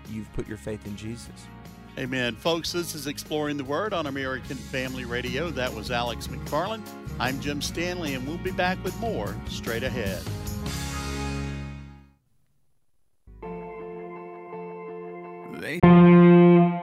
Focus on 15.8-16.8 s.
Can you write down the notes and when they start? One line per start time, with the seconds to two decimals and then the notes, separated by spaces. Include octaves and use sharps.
15.83 F3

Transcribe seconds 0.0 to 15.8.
you've put your faith in Jesus. Amen. Folks, this is Exploring the Word on American Family Radio. That was Alex McFarland. I'm Jim Stanley, and we'll be back with more straight ahead. They